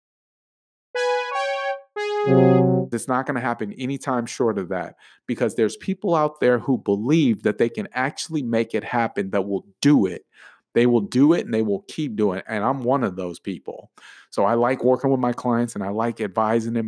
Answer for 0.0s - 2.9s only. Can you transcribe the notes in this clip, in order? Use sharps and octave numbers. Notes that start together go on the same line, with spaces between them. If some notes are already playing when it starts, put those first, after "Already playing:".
B4 G#5
C#5 G5
G#4
C3 F#3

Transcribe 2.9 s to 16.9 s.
it's not going to happen anytime short of that because there's people out there who believe that they can actually make it happen that will do it they will do it and they will keep doing it. And I'm one of those people. So I like working with my clients and I like advising them